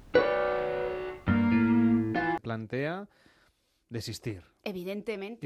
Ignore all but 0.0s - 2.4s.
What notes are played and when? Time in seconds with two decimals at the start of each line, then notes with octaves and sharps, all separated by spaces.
0.15 F#4 B4 C#5 D5
1.28 G2 A#3
1.52 A2
2.16 E3 F4